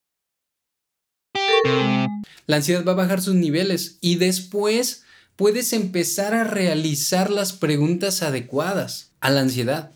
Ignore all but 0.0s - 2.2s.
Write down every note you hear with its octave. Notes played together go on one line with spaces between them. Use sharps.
G4
A4 A#4 C#6
C3
G#3